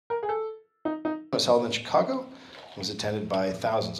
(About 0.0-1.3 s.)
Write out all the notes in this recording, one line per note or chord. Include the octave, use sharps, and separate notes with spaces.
A#4
G#4
A4
D#4
D#4